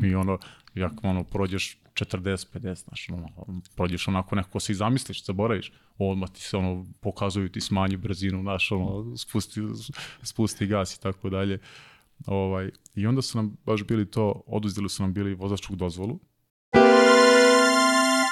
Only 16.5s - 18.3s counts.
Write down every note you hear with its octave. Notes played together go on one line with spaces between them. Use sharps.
A#3 C4 G4 B4 E5 C6 F6 A6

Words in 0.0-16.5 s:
Mi ono, jak ono, prođeš 40, 50, znaš, ono, prođeš onako neko se i zamisliš, zaboraviš, odmah ti se ono, pokazuju ti smanji brzinu, znaš, ono, spusti, spusti gas i tako dalje. Ovaj, I onda su nam baš bili to, oduzeli su nam bili vozačku dozvolu,